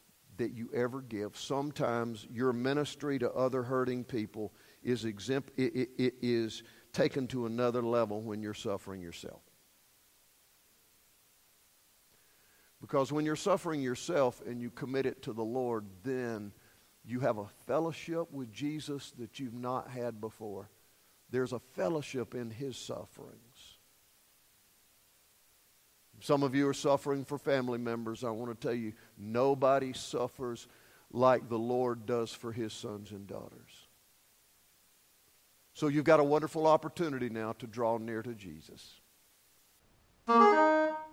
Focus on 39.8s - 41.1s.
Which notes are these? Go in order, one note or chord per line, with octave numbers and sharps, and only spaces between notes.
A#3
G#4
D#4